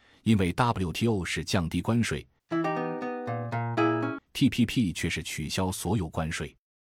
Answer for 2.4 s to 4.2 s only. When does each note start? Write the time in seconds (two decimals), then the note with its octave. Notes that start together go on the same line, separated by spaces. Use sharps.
2.51 E3 E4
2.64 D#4 G4
2.76 B3
3.02 B3
3.27 A#2
3.52 A#2
3.77 A#2 E4 G#4
4.02 C#4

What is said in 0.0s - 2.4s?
因为 WTO 是降低关税